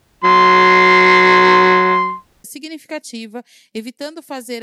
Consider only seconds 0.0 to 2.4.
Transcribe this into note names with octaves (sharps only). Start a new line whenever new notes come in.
F#3 C6